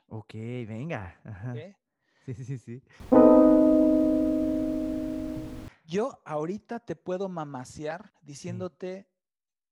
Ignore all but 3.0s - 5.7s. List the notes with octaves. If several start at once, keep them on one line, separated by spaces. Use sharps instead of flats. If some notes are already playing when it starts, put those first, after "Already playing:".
B3 C4 D#4 A4 B4 D#5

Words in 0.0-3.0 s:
Ok, venga. Sí, sí, sí.